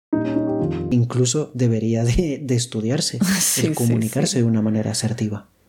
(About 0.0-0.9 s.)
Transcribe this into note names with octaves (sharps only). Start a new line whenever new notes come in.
A#2 G3 D#4
C#4
D#4
G4
F2 D#3 G3 F4